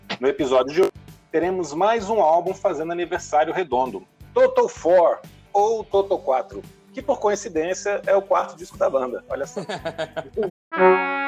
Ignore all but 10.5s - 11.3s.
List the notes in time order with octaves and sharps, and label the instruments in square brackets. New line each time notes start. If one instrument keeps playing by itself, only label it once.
[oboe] E4
[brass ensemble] F#3 [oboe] C#4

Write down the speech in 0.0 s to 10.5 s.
No episódio de hoje teremos mais um álbum fazendo aniversário redondo, Total 4 ou Total 4, que por coincidência é o quarto disco da banda. Olha só.